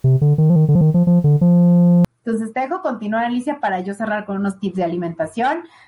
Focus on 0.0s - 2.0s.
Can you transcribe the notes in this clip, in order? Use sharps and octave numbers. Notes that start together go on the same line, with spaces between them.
C3
D3
D#3
F3
D#3
D3
F3
D#3
F3
F3
D3
F3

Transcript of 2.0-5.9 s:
Entonces, te dejo continuar, Alicia, para yo cerrar con unos tips de alimentación,